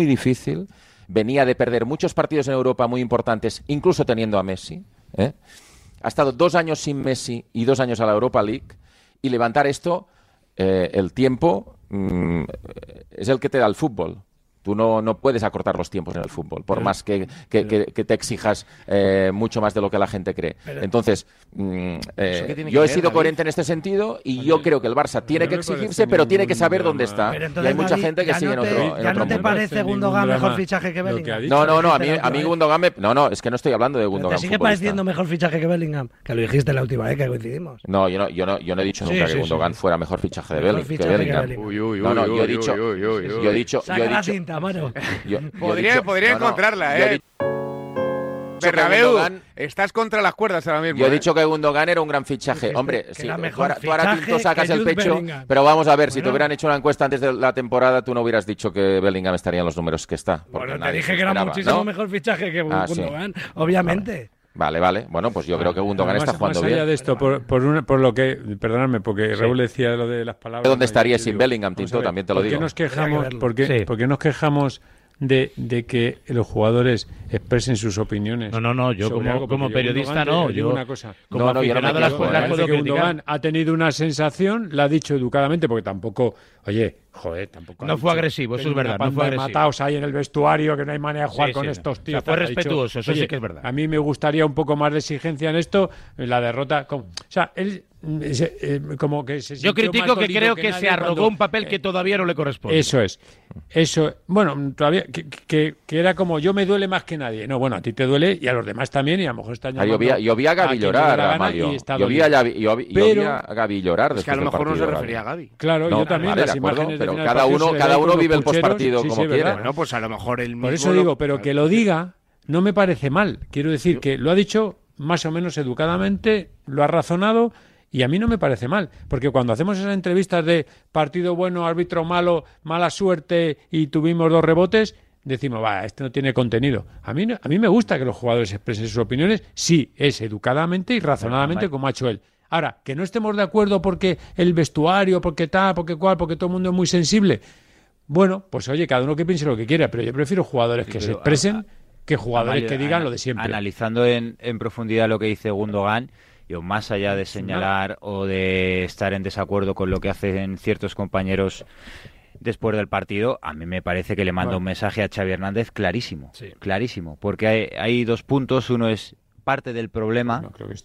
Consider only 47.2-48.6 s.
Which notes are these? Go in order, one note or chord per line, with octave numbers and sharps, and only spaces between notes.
F#2 C#3 F#3 A3 C#5
F#2 C#3 F#3 A3 C5